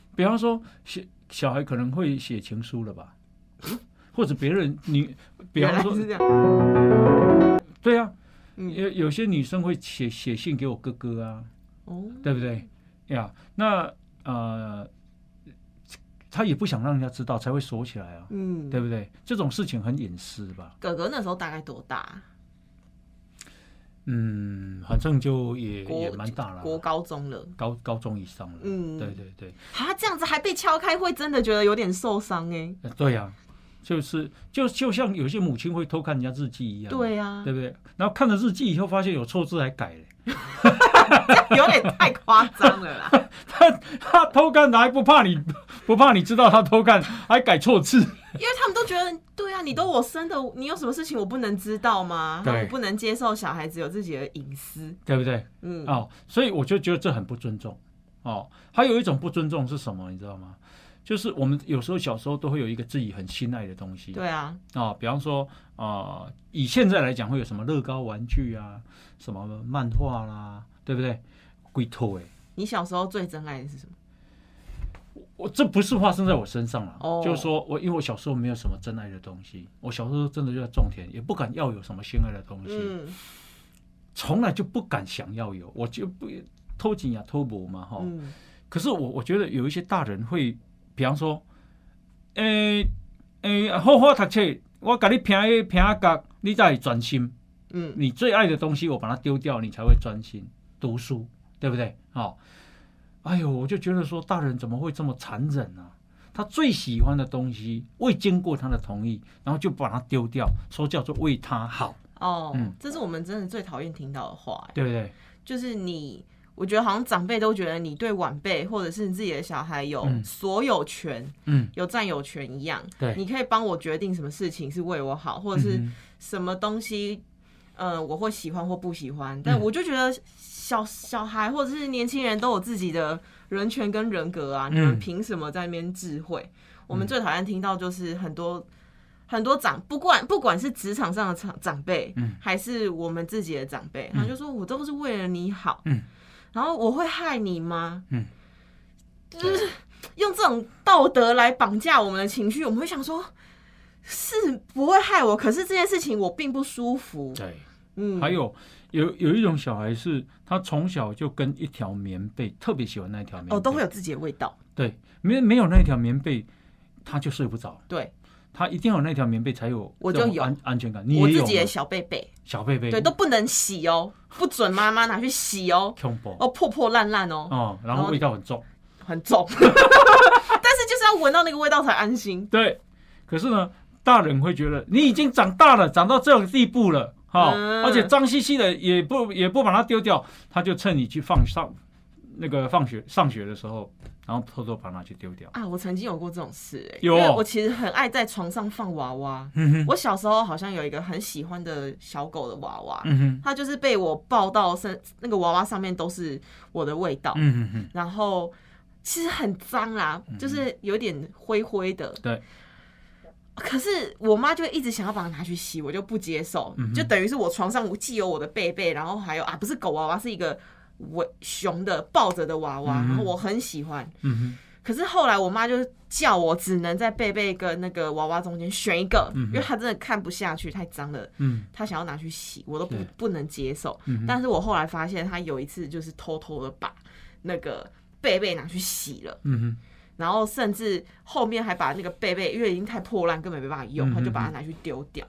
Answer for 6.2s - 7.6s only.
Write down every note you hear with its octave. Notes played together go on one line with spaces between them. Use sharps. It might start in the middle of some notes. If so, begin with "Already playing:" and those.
Already playing: F#4 B4
B2
F#3
B2
B2
A3
C#3 F#4 B4
F#3 F#4
E4
F#4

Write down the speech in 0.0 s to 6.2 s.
比方说，小小孩可能会写情书了吧，或者别人你，比方说。